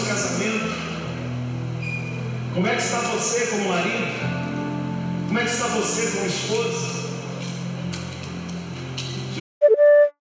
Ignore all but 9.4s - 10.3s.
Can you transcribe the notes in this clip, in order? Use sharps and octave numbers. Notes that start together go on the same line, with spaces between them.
D5
A4
D5